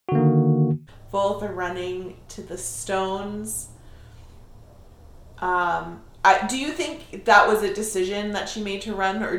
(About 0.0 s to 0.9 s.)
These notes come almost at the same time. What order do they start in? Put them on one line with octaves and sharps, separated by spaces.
F#4 D3 A#3 D#3